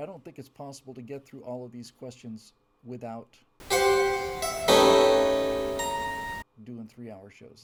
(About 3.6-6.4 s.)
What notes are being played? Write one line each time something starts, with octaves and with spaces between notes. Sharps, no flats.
G4 C5 F#5
E5
A3 C#4 D#4 G4 B4
A#5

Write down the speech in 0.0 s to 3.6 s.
I don't think it's possible to get through all of these questions without